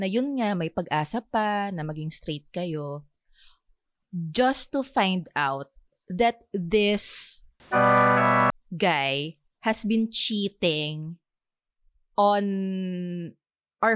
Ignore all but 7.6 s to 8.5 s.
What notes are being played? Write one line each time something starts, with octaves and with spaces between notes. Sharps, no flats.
B2 G3 B3 B4 D5
C#5 E5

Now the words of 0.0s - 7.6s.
yun nga, may pag-asa pa na maging straight kayo. Just to find out that this